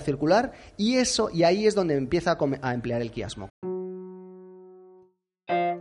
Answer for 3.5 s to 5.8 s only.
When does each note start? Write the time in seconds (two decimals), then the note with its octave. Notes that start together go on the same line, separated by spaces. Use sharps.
3.63 F#3
5.49 F3 F4 C5 D5 F5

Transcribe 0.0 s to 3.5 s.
circular y eso y ahí es donde empieza a, a emplear el quiasmo.